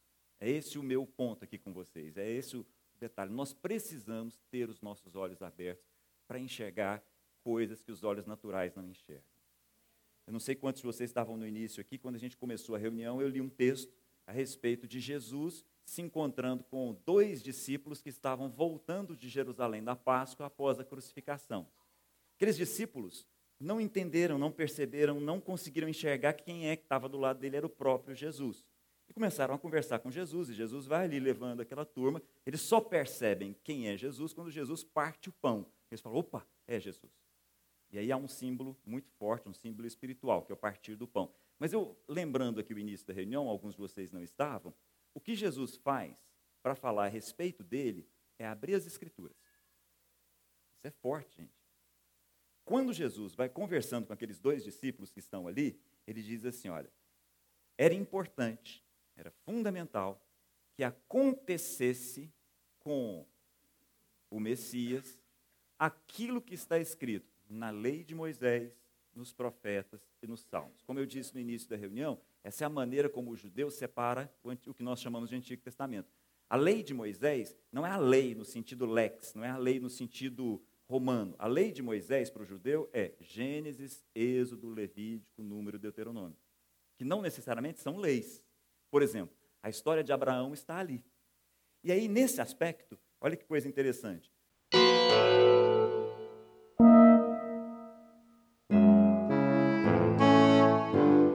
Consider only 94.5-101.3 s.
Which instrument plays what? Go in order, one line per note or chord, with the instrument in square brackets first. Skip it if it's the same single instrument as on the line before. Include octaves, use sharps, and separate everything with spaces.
[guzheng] F3 A#3 C5 [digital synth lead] F#4 [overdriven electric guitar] B4
[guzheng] A2 A3 [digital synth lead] F#4
[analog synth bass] A#3 [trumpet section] D#4 D#5 E5
[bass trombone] F#2 [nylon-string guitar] G#3 E5
[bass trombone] C#3 [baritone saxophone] E4
[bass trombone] F2 [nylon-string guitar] A2 E3
[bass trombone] A3 [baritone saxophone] C#4
[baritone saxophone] G2 [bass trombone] D3 [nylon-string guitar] B3 F4 G4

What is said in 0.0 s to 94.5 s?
é esse o meu ponto aqui com vocês, é esse o detalhe. Nós precisamos ter os nossos olhos abertos para enxergar coisas que os olhos naturais não enxergam. Eu não sei quantos de vocês estavam no início aqui, quando a gente começou a reunião, eu li um texto a respeito de Jesus se encontrando com dois discípulos que estavam voltando de Jerusalém da Páscoa após a crucificação. Aqueles discípulos não entenderam, não perceberam, não conseguiram enxergar que quem é que estava do lado dele era o próprio Jesus. E começaram a conversar com Jesus, e Jesus vai ali levando aquela turma. Eles só percebem quem é Jesus quando Jesus parte o pão. Eles falam: opa, é Jesus. E aí há um símbolo muito forte, um símbolo espiritual, que é o partir do pão. Mas eu, lembrando aqui o início da reunião, alguns de vocês não estavam, o que Jesus faz para falar a respeito dele é abrir as Escrituras. Isso é forte, gente. Quando Jesus vai conversando com aqueles dois discípulos que estão ali, ele diz assim: olha, era importante, era fundamental que acontecesse com o Messias aquilo que está escrito na lei de Moisés, nos profetas e nos salmos. Como eu disse no início da reunião, essa é a maneira como o judeu separa o que nós chamamos de Antigo Testamento. A lei de Moisés não é a lei no sentido lex, não é a lei no sentido romano. A lei de Moisés para o judeu é Gênesis, Êxodo, Levítico, Número Deuteronômio, que não necessariamente são leis. Por exemplo, a história de Abraão está ali. E aí, nesse aspecto, olha que coisa interessante.